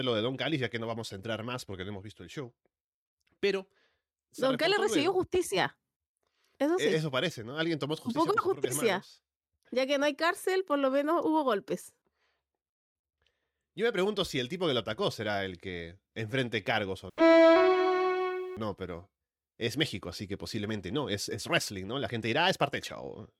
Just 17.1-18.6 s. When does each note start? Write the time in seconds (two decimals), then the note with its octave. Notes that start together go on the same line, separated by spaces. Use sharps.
17.20 E4
17.56 F#4